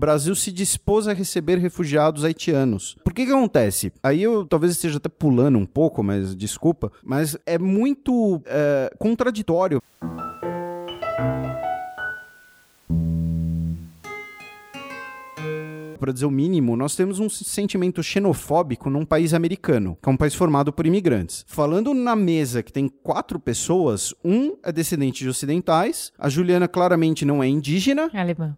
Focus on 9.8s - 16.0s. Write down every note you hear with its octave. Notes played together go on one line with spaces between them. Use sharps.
E2
E6
F3
F#7
E5
C2
E5
F#5
F#6
E2
G#4
G#5
C#4
C5
D#3